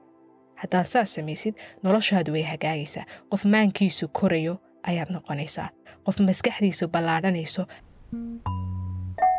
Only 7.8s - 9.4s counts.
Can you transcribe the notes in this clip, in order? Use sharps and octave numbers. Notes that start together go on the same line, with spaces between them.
A#3
F#2 B5
E5 F#5